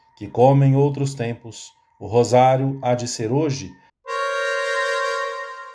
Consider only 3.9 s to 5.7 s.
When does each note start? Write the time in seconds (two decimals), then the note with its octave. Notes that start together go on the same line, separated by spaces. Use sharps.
4.07 A#4 C5 C#5